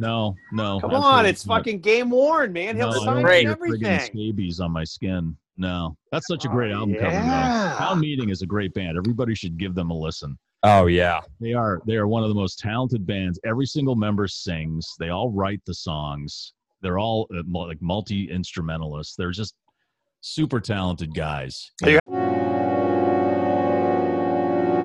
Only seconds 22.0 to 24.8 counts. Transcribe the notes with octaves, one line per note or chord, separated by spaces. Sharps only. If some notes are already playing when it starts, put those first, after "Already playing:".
G2 A#2 F3 C#4 F#4